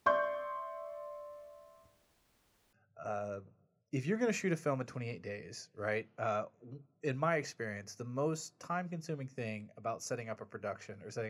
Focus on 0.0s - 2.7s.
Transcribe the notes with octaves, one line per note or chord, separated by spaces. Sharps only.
D5 E5 C6 C#6 G6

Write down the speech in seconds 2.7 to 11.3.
uh, if you're going to shoot a film in 28 days, right? Uh, in my experience, the most time consuming thing about setting up a production or setting